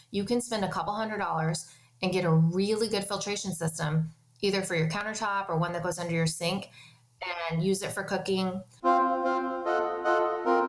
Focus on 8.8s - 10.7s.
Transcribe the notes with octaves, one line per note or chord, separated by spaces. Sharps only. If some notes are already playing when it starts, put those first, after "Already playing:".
C4 F4 C5 F5
C4 F4 C5 F5
F4 A4 D#5 F#5
F4 A4 D#5 F#5
C4 F4 A#4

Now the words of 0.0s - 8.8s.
You can spend a couple hundred dollars and get a really good filtration system, either for your countertop or one that goes under your sink, and use it for cooking